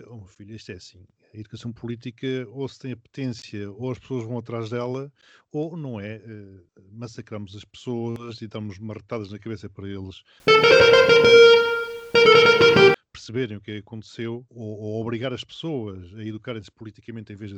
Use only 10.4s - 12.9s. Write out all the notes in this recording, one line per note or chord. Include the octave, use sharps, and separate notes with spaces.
A4
A#4
C5
A#4
C5
A#4
A#4
A#4
A4
A#4
A#4
A#4
G4